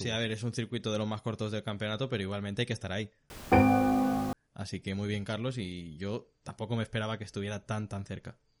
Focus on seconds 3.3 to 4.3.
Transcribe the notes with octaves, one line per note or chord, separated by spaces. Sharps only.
G#1 B4 D7